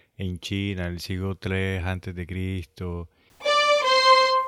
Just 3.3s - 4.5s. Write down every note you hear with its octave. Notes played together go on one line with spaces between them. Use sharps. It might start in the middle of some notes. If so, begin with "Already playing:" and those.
D5 D6
C5 C6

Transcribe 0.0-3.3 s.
en China, el siglo III antes de Cristo,